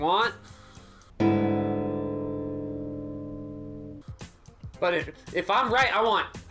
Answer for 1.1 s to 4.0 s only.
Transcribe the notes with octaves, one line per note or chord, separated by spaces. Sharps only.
G#2 D3 G3 B3 E4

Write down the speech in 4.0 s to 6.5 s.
But if, if I'm right, I want